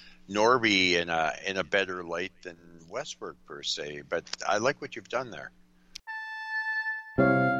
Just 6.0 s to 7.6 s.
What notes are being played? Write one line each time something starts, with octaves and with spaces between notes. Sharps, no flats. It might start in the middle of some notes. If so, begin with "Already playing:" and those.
A5
C3 G3 E4 C#5 F5